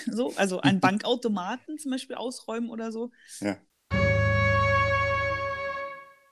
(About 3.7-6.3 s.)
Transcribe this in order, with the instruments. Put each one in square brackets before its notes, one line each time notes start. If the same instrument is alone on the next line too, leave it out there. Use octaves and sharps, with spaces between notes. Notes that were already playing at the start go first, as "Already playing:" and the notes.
[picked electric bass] D#1 G#2 G3 [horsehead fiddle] C#5